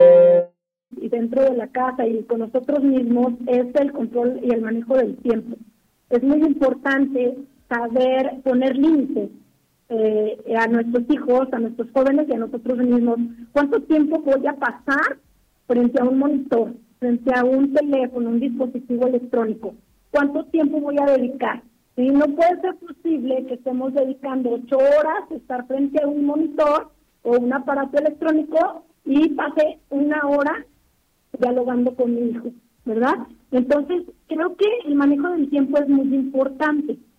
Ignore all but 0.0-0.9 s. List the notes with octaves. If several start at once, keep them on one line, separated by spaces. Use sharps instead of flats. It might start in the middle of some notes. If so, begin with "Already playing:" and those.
Already playing: F3 G3